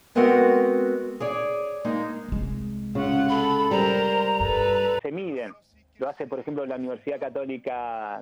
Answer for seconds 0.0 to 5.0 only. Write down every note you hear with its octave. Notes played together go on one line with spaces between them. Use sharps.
G#3 B3 C4 F#4 A#4 F#5
G#4 C#5 D5
G#3 A#3 D#4
C2 G#3
C#3 F4 F#5
A4 B5
G3 A#4 C5 A#5
G2 A4 B4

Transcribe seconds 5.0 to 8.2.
se miden. Lo hace, por ejemplo, la Universidad Católica